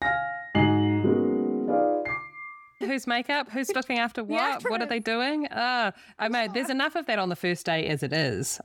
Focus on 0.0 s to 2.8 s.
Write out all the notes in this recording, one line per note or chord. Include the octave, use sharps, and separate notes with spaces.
F5 G#5 F6 A#6
G#2 F#3 D#5 G#5 C7 F#7
D#3 F#3 G#3 A#3 B3 C#4
D#4 F4 G#4 B4 D5 F5
D6 C7